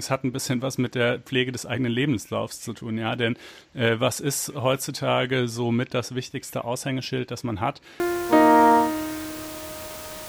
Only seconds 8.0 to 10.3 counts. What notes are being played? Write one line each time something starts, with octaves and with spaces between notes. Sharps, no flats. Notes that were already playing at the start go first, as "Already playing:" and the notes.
Already playing: F4
A#3 D#4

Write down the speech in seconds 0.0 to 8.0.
es hat ein bisschen was mit der Pflege des eigenen Lebenslaufs zu tun, ja, denn äh, was ist heutzutage so mit das wichtigste Aushängeschild, das man hat?